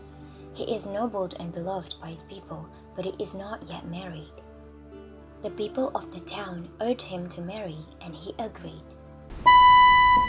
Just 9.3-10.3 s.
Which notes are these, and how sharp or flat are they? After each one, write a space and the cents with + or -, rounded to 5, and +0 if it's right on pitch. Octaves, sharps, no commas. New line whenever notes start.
B5 +10